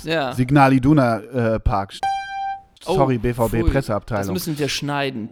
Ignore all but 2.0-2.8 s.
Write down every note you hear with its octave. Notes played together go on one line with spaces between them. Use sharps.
G5